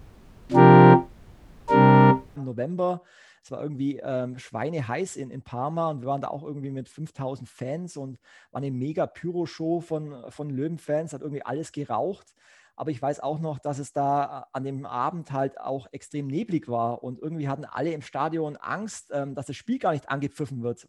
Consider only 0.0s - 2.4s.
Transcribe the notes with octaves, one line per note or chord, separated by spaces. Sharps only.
C3 F3 D4 G4 A#4
C3 G3 D4 A#4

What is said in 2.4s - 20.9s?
im November, es war irgendwie ähm, schweineheiß in, in Parma und wir waren da auch irgendwie mit 5000 Fans und war eine mega Pyro-Show von, von Löwenfans, hat irgendwie alles geraucht. Aber ich weiß auch noch, dass es da äh, an dem Abend halt auch extrem neblig war und irgendwie hatten alle im Stadion Angst, ähm, dass das Spiel gar nicht angepfiffen wird,